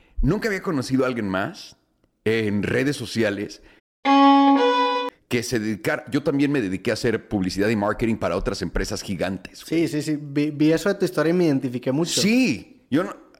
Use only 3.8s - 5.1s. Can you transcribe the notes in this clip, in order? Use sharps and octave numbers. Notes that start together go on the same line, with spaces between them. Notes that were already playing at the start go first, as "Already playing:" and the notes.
C#4
B4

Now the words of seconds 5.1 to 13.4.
que se dedicara. Yo también me dediqué a hacer publicidad y marketing para otras empresas gigantes. Sí, sí, sí. Vi, vi eso de tu historia y me identifiqué mucho. Sí, yo no,